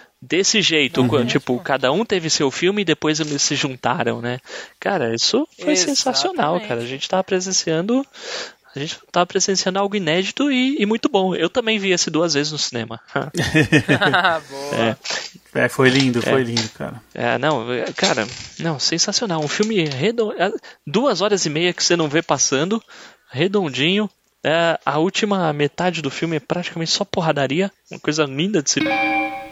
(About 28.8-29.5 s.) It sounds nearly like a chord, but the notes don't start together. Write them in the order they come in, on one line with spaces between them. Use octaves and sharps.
D#4 C#5 G5